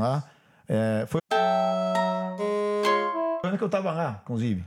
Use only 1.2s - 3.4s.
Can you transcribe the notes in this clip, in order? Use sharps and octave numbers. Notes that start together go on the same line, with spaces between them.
F#3 A4 E5 G5
A#5
G#3
F4 C#5 C6 C#6
E4